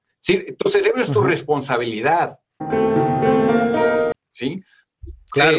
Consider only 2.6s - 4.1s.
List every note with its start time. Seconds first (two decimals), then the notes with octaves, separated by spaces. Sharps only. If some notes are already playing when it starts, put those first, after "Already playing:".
Already playing: D#3 A3 C4
2.70 A3 C4
2.96 D#3
3.22 A3 C4
3.48 A#3
3.74 D#4 A#4